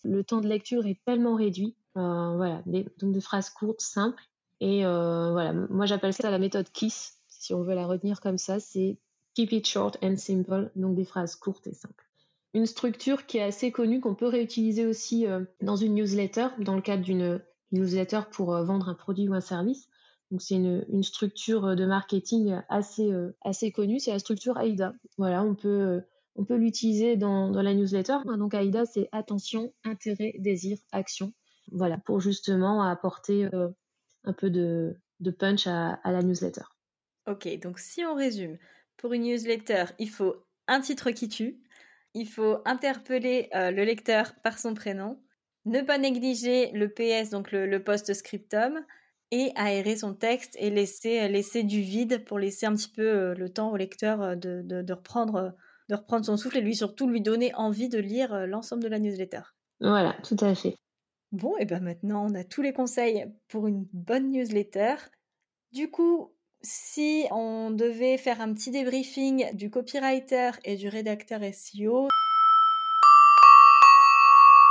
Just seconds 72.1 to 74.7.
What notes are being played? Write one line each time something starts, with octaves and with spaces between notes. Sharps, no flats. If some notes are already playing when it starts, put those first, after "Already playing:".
Already playing: E6
D6
D6
C#6
C#6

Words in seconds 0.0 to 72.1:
le temps de lecture est tellement réduit euh, voilà, donc des phrases courtes, simples. Et euh, voilà, moi j'appelle ça la méthode KISS, si on veut la retenir comme ça, c'est Keep it short and simple, donc des phrases courtes et simples. Une structure qui est assez connue, qu'on peut réutiliser aussi dans une newsletter, dans le cadre d'une newsletter pour vendre un produit ou un service. Donc c'est une, structure de marketing assez assez connue, c'est la structure AIDA. Voilà, on peut on peut l'utiliser dans, la newsletter. Donc AIDA, c'est attention, intérêt, désir, action. Voilà, pour justement apporter euh, un peu de, punch à, la newsletter. Ok, donc si on résume, pour une newsletter, il faut un titre qui tue, il faut interpeller euh, le lecteur par son prénom, ne pas négliger le PS, donc le, post-scriptum, et aérer son texte et laisser, laisser du vide pour laisser un petit peu euh, le temps au lecteur de, de, reprendre, de reprendre son souffle et lui surtout lui donner envie de lire l'ensemble de la newsletter. Voilà, tout à fait. Bon, et ben maintenant on a tous les conseils pour une bonne newsletter. Du coup, si on devait faire un petit débriefing du copywriter et du rédacteur SEO,